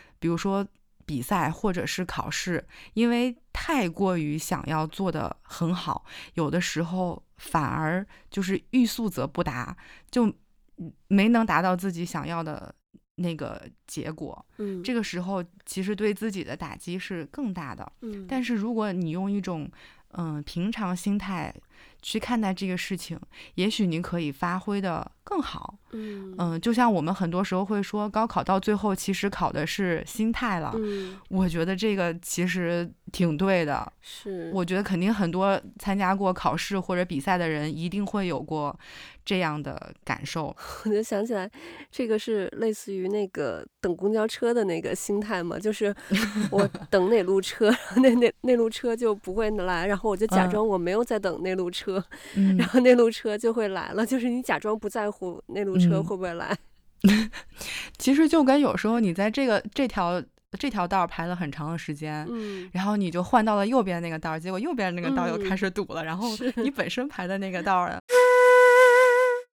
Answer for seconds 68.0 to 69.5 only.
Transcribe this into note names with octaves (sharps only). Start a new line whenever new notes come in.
B4